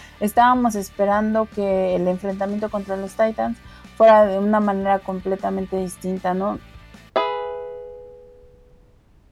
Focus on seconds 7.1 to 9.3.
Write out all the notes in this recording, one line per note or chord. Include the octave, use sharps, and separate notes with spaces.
G#4 B4 E5